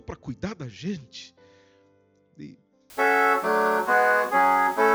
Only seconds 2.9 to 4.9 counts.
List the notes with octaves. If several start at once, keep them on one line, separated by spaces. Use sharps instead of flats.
C#4 F#4 A4 E5
F#3 A3 D4
G#3 B3 F#4
F#3 C#4 G#4
A3 C#4 E4 A4